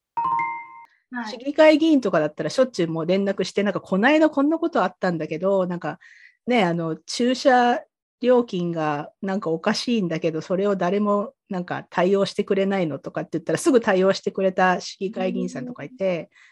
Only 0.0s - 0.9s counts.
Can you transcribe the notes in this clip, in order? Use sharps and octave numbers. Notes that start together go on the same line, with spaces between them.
A#5
C6
A#5
C7